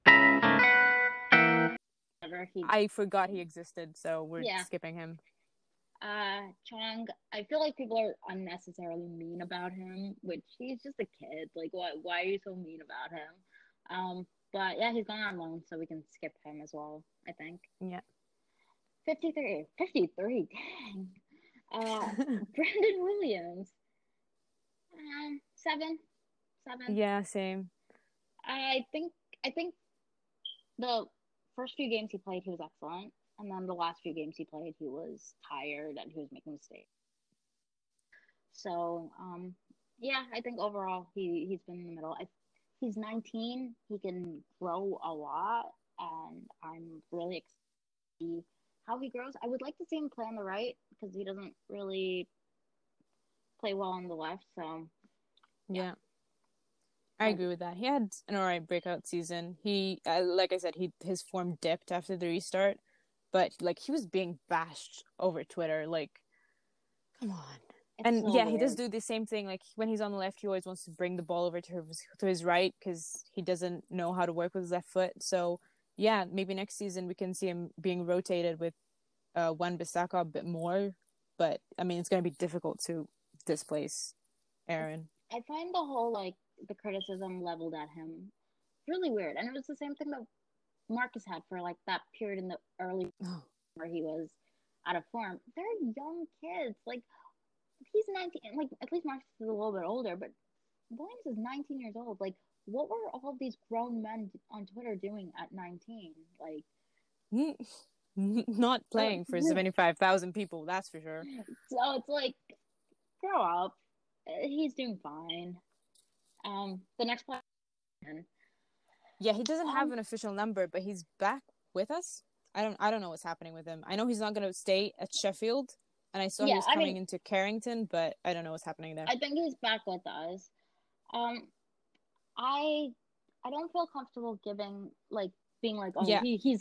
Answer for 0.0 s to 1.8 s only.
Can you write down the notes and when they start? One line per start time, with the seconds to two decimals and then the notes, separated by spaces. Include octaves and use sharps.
0.07 C#2 C#3 E5 A#5 B5
0.43 G#2 C#3 A3 A#3
0.59 B4 F#5
1.32 E3 A#3 E5 F#5 G5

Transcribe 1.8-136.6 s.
Pereira, he I forgot he existed, so we're Yeah. skipping him. Uh, Chong, I feel like people are unnecessarily mean about him, which he's just a kid. Like, why? Why are you so mean about him? Um, but yeah, he's gone on loan, so we can skip him as well. I think Yeah. 53, 53, Dang. Uh, Brandon Williams. Um, seven, seven. yeah, same. I think I think the first few games he played, he was excellent, and then the last few games he played, he was tired and he was making mistakes. So, um, yeah, I think overall he he's been in the middle. I, he's 19. He can grow a lot, and I'm really excited to see how he grows. I would like to see him play on the right because he doesn't really play well on the left. So, Yeah. I agree with that. He had an alright breakout season. He, uh, like I said, he his form dipped after the restart, but like he was being bashed over Twitter. Like, come on. it's and so yeah, he does do the same thing. Like when he's on the left, he always wants to bring the ball over to his to his right because he doesn't know how to work with his left foot. So yeah, maybe next season we can see him being rotated with uh, Wan Bissaka a bit more. But I mean, it's going to be difficult to displace Aaron. I find the whole like the criticism leveled at him really weird, and it was the same thing that Marcus had for like that period in the early Oh. where he was out of form. They're young kids, like he's nineteen. Like at least Marcus is a little bit older, but Williams is nineteen years old. Like what were all these grown men on Twitter doing at nineteen? Like Not playing for seventy five thousand people, that's for sure. so, it's like grow up. Uh, He's doing fine. Um, the next player. Yeah, he doesn't have Um, an official number, but he's back with us. I don't I don't know what's happening with him. I know he's not going to stay at Sheffield, and I saw he Yeah, was I coming mean- into Carrington, but I don't know what's happening there. I think he's back with us. Um, I I don't feel comfortable giving like being like oh Yeah. he, he's